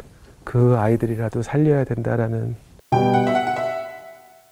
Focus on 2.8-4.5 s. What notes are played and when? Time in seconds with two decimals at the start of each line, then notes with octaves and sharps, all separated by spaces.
2.92 B2 G3 B3 G5
3.13 F#5
3.27 E5
3.35 F#5
3.47 F#5
3.56 E5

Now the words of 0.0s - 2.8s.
그 아이들이라도 살려야 된다라는